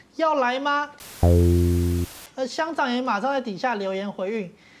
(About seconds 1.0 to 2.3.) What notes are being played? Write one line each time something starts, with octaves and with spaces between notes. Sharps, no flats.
F2